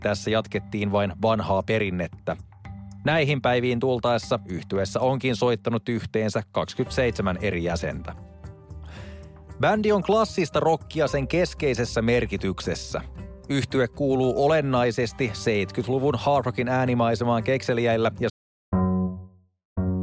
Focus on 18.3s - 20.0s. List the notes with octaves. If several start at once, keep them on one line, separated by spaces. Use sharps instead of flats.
F#2
F#2